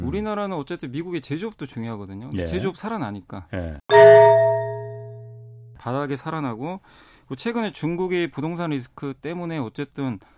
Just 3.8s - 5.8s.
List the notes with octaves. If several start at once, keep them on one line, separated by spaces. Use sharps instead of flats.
A#2 G#4 E5 A#5 A#6